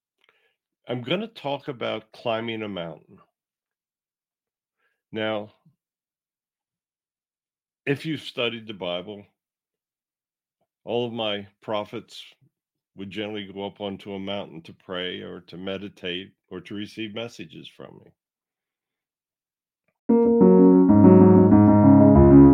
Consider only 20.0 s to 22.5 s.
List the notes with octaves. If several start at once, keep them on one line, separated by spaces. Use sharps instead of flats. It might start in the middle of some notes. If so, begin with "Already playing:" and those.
A#3
A#3
F#3
C#4
C#4
G#2
F#3
G#2
G#2
G#2
G#2
C#3
G#3
C#2
C#3